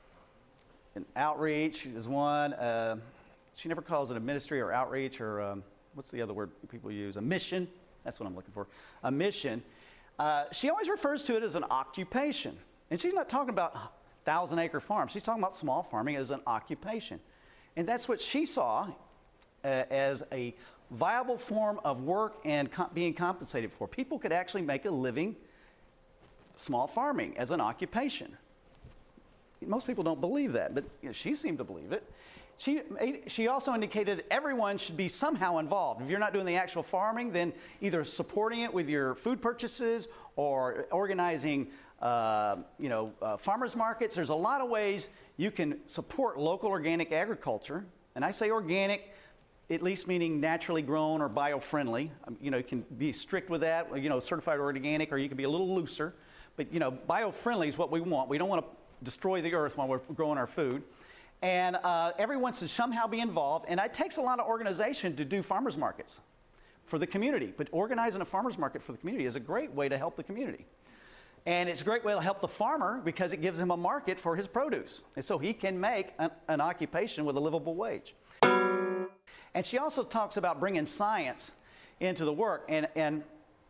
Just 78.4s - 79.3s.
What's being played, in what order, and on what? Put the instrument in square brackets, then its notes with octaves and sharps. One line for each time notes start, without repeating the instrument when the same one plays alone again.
[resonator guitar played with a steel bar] F#3 G3 [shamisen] B3